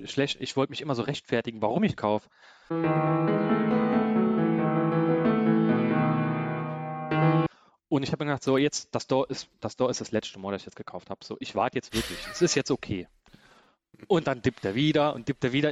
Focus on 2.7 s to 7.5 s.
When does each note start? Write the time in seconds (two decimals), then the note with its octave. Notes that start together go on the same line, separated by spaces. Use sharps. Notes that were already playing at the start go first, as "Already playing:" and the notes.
Already playing: E3
2.84 D#3
2.96 D#3
3.06 E3
3.28 G#3
3.49 A3
3.71 B3
3.93 A3
4.16 F#3
4.38 E3
4.59 D#3
4.75 E3
4.92 E3
5.09 B3
5.25 A3
5.46 E3
5.69 B2
5.90 D#3
7.11 D#3
7.22 E3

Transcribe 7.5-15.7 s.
Und ich habe mir gedacht, so jetzt, das Door ist, das Door ist das letzte Mal, das ich jetzt gekauft habe. So, ich warte jetzt wirklich. Es ist jetzt okay. Und dann dippt er wieder und dippt er wieder.